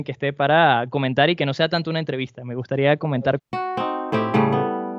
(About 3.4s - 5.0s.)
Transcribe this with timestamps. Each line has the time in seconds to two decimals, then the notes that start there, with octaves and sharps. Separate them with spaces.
3.53 F#4
3.77 C4 D#4
4.12 A2 C4 E4 G4
4.34 A2 C#3 G3 A3
4.52 B3